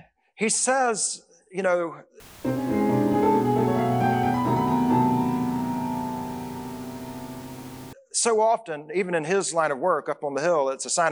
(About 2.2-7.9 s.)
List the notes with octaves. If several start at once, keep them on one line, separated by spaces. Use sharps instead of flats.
C3 C4
C#4
E3 G#3 C4
C#4
C3 D4
D#4
E3 G#3 G#4
A4
B2
G#4
F#3 A3 A4
C#5
E5
B2 F5
F#5
F#3 A3 G5
F#5
E2 G5
B5
C3 D#3 F#3 A3 A#5
B5
E2 A#5
C3 D#3 F#3 A3 A5